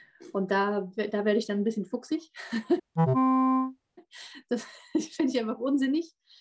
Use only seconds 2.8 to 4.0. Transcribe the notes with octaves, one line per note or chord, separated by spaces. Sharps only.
E3
C3
C4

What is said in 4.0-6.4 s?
das finde ich einfach unsinnig.